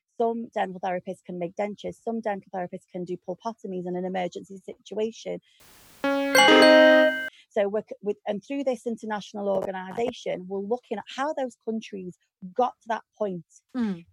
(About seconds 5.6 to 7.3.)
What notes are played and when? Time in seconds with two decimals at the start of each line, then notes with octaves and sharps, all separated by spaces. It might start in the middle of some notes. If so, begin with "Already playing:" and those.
6.04 C#4
6.35 C5 G#5 G6 C7 F#7
6.48 C4 D#4 G#4 A4
6.62 D#5 G6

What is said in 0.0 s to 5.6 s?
Some dental therapists can make dentures. Some dental therapists can do pulpotomies in an emergency situation.